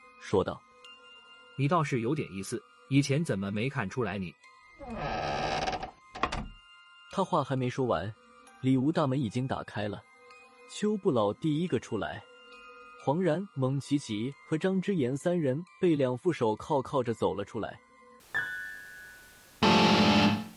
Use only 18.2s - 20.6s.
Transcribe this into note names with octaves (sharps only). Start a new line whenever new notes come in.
F#6 G#6 A6
G#2 F3 G3 A3 D4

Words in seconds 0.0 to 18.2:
说道：“你倒是有点意思，以前怎么没看出来你？”他话还没说完，里屋大门已经打开了，邱不老第一个出来。黄然、蒙奇奇和张之言三人被两副手铐铐着走了出来，